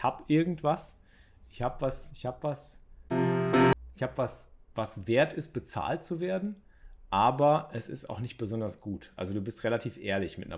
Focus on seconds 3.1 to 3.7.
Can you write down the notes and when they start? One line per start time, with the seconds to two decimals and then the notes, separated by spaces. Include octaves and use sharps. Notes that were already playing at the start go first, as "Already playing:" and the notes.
Already playing: C3 F3
3.53 C3 F3